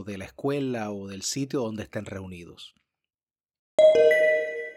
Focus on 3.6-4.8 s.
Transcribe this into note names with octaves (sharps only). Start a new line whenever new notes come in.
D#5
A#4
B6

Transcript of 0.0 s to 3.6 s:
de la escuela o del sitio donde estén reunidos.